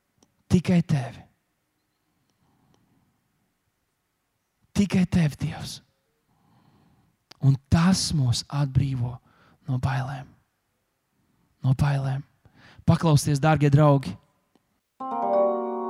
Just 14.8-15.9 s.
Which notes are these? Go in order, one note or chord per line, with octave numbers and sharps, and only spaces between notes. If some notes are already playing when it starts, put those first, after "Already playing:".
C4
A#3
G3
F#4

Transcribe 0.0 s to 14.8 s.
Tikai tevi. Tikai tevi, Dievs. Un tas mūs atbrīvo no bailēm. No bailēm. Paklausieties, darbie draugi.